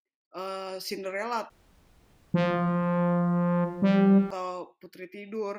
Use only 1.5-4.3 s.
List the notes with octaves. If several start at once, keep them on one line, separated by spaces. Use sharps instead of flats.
F3
G3